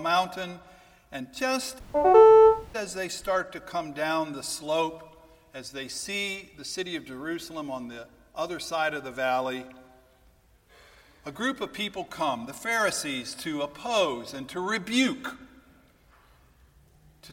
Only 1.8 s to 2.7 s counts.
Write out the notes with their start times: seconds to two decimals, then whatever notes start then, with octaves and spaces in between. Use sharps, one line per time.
1.94 D4
2.04 F#4
2.14 A4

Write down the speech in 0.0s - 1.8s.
Mountain, and just